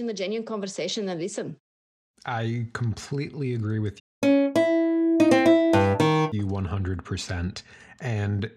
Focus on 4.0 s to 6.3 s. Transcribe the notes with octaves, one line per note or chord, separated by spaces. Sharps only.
C#4
E4
D#4
C4
E4
G2
D#3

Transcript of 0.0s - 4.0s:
in a genuine conversation and listen. I completely agree with